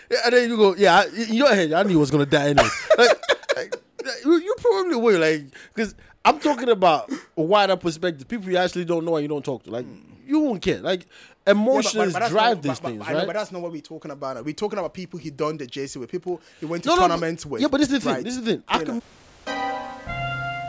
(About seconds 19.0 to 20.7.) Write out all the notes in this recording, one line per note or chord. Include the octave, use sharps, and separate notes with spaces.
B3 C#4 C5 D#5 G5 B5
C3 D#3 F5